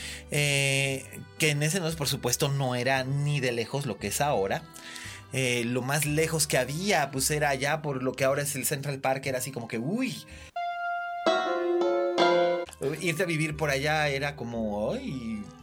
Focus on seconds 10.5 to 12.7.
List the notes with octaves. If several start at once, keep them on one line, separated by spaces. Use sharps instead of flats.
F5
F#4 E5
F4 C5
A4 C#5
F3 B4 C5 F5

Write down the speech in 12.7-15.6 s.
irte a vivir por allá era como, ay,